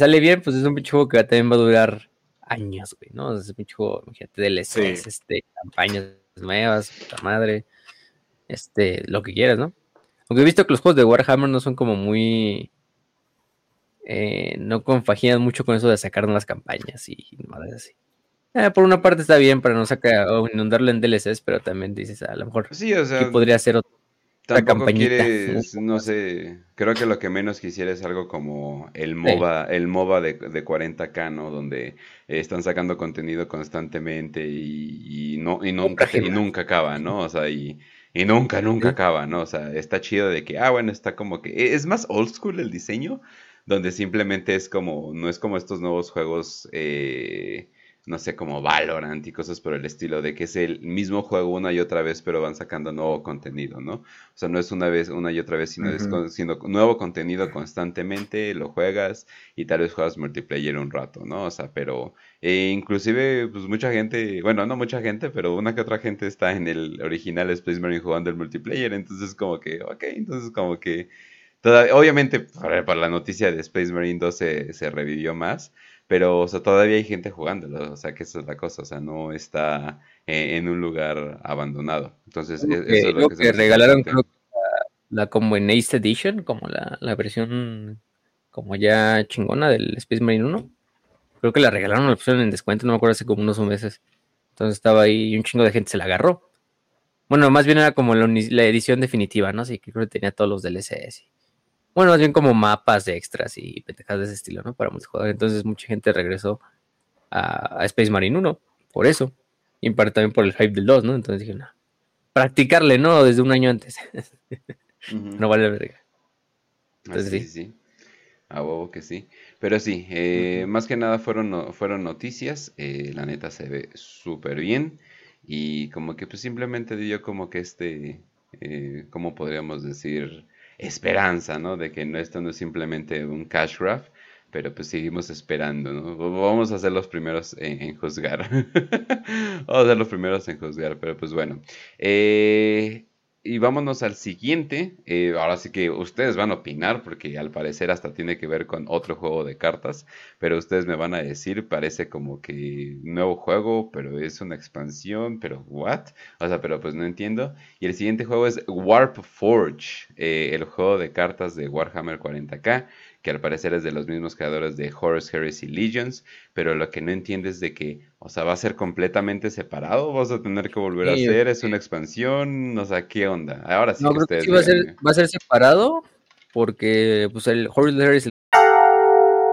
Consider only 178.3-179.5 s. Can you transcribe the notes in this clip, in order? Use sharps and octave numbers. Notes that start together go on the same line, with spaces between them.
G4 A4 F5 F#5 A#5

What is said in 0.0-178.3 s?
sale bien, pues es un pinche juego que también va a durar años, güey, ¿no? Es un pinche juego, imagínate, DLCs, este, campañas nuevas, puta madre este, lo que quieras, ¿no? Aunque he visto que los juegos de Warhammer no son como muy... Eh, no compaginan mucho con eso de sacar nuevas campañas y madres así. Eh, por una parte está bien para no sacar o inundarlo en DLCs, pero también dices, a lo mejor sí, o sea, podría ser otra campañita. ¿no? sé, creo que lo que menos quisiera es algo como el MOBA, el MOBA de, 40k, ¿no? Donde están sacando contenido constantemente y, no, y nunca, y nunca acaba, ¿no? O sea, y y nunca, nunca acaba, ¿no? O sea, está chido de que, ah, bueno, está como que. Es más old school el diseño, donde simplemente es como. No es como estos nuevos juegos. Eh, no sé, como Valorant y cosas por el estilo, de que es el mismo juego una y otra vez, pero van sacando nuevo contenido, ¿no? O sea, no es una vez, una y otra vez, sino es nuevo contenido constantemente, lo juegas y tal vez juegas multiplayer un rato, ¿no? O sea, pero eh, inclusive, pues mucha gente, bueno, no mucha gente, pero una que otra gente está en el original Space Marine jugando el multiplayer, entonces como que, ok, entonces como que... obviamente, para, para, la noticia de Space Marine 2 se, se revivió más, pero, o sea, todavía hay gente jugándolo, o sea, que eso es la cosa, o sea, no está eh, en un lugar abandonado. Entonces, e, eso es lo que, que regalaron, creo la, como en Ace Edition, como la, la versión como ya chingona del Space Marine 1. Creo que la regalaron, la pusieron en descuento, no me acuerdo hace como unos meses. Entonces estaba ahí y un chingo de gente se la agarró. Bueno, más bien era como la, edición definitiva, ¿no? Así que creo que tenía todos los DLCs. Bueno, más bien como mapas de extras y pendejadas de ese estilo, ¿no? Para multijugador. Entonces mucha gente regresó a, Space Marine 1 por eso. Y en parte también por el hype del 2, ¿no? Entonces dije, no. Practicarle, ¿no? Desde un año antes. no vale la verga. Entonces sí. sí. A huevo que sí. Pero sí, eh, más que nada fueron, fueron noticias. Eh, la neta se ve súper bien. Y como que pues simplemente dio como que este, eh, ¿cómo podríamos decir? Esperanza, ¿no? De que no, esto no es simplemente un cash grab, pero pues seguimos esperando, ¿no? Vamos a ser los primeros en, juzgar. Vamos a ser los primeros en juzgar, pero pues bueno. Eh, y vámonos al siguiente. Eh, ahora sí que ustedes van a opinar, porque al parecer hasta tiene que ver con otro juego de cartas. Pero ustedes me van a decir, parece como que nuevo juego, pero es una expansión, pero what? O sea, pero pues no entiendo. Y el siguiente juego es Warp Forge, eh, el juego de cartas de Warhammer 40k que al parecer es de los mismos creadores de Horus Heresy Legions, pero lo que no entiendes es de que, o sea, va a ser completamente separado, vas a tener que volver a hacer, es una expansión, o sea, ¿qué onda? Ahora sí no, creo que sí va, a ser, va a ser separado, porque pues el Horus Heresy